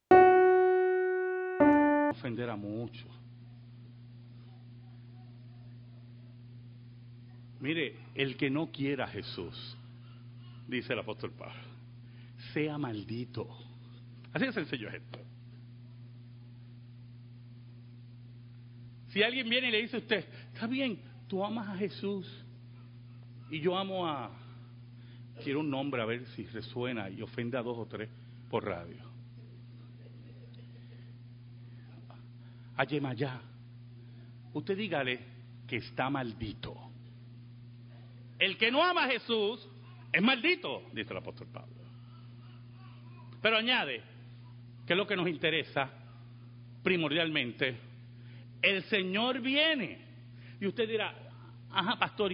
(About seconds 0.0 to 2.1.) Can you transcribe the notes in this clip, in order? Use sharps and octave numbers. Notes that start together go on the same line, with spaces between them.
F#4
D4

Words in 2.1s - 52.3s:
ofender a muchos. Mire, el que no quiera a Jesús, dice el apóstol Pablo, sea maldito. Así es sencillo esto. Si alguien viene y le dice a usted, está bien, tú amas a Jesús y yo amo a... Quiero un nombre a ver si resuena y ofende a dos o tres por radio. A Yemayá. Usted dígale que está maldito. El que no ama a Jesús es maldito, dice el apóstol Pablo. Pero añade, que lo que nos interesa primordialmente, el Señor viene. Y usted dirá, ajá, pastor,